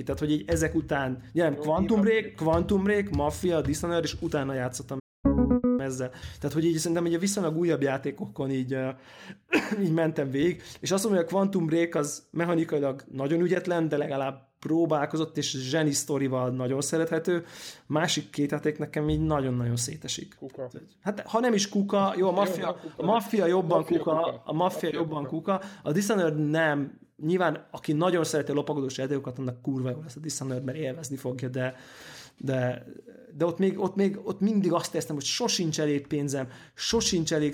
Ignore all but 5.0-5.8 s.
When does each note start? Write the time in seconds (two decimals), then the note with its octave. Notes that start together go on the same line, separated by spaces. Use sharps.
5.25 C#2 C#3 C#4
5.38 B3
5.51 B3
5.64 B3